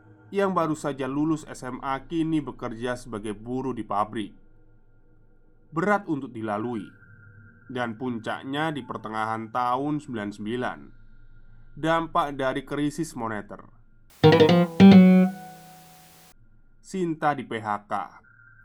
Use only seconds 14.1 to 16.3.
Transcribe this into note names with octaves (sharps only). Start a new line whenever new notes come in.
D#3
E3
D#3
F3
G3
F#3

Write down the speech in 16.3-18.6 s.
Sinta di PHK